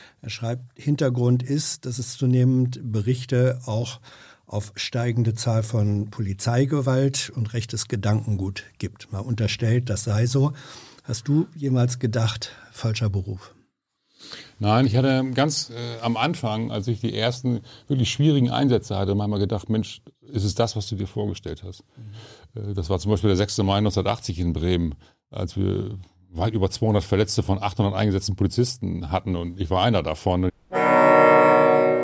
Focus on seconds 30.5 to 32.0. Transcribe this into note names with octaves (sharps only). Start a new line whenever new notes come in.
B2 D3 D#3 F#3 D#4